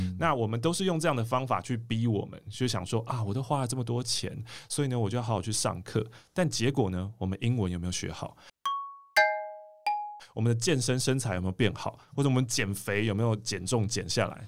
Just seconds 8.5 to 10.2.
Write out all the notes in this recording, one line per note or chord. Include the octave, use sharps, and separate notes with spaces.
C#6
D#5 G#5 G6 A6 C7
G#5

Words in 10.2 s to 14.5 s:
我们的健身身材有没有变好？或者我们减肥有没有减重减下来？